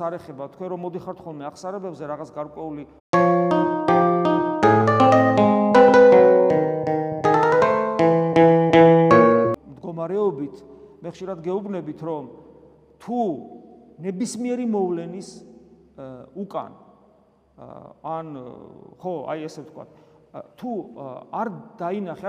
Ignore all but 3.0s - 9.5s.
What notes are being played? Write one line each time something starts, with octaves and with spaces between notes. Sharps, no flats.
F3 C#5
D#4
F3 G4
D#4
A2 G#4
D5
C4
D#5
G#3
C4 B4
B4
F#3
D#3
D#3
D#3 G#4
A4
A#4
B4
A3 C5
E3
E3
E3
A#2 C#5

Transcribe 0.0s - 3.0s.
არ ეხება, თქვენ რომ მოდიხართ ხოლმე აღსარებებზე რაღაც გარკვეული